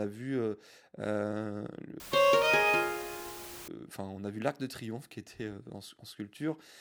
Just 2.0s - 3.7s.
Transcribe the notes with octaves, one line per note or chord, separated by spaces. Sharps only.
C5 C#5
A#4
D#5
G#4
F4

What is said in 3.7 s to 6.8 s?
on a vu l'Arc de Triomphe qui était en, sculpture,